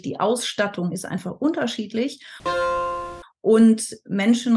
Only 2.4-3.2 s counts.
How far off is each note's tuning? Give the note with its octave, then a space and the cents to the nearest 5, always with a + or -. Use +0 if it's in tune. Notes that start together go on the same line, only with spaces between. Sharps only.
F4 +0 C5 +0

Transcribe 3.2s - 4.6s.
und Menschen